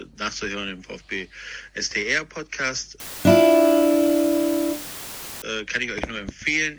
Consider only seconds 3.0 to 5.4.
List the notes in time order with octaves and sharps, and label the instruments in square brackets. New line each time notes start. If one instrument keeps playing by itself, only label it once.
[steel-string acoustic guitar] D4 E4 F4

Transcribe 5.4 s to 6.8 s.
äh, kann ich euch nur empfehlen.